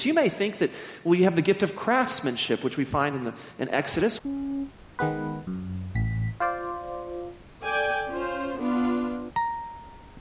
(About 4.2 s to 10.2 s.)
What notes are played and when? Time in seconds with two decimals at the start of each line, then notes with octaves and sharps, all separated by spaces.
4.25 C#4
4.99 D#3 G#3 B3 B4
5.47 F#2
5.95 A1 B6
6.40 F4 C5 D5
7.62 A4 D5 G5 G#5
8.08 C#4 F4 C5
8.58 B3 D4 F4
9.36 A#5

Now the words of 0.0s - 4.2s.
You may think that, well, you have the gift of craftsmanship, which we find in, the, in Exodus.